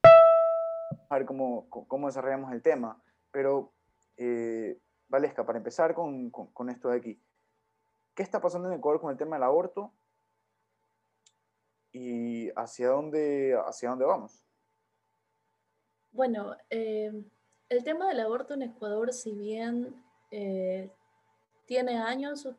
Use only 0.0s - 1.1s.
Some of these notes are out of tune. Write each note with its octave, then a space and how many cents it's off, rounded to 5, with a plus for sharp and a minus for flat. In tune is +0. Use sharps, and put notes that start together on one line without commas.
E5 +0